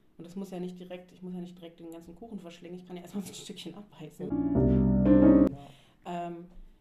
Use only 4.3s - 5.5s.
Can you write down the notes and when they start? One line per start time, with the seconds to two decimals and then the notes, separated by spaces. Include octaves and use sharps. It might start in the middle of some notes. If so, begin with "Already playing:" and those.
Already playing: A#1 A#2 C#4 D4 E4
4.55 C2 B2
5.06 C4 D4
5.22 C#4 D#4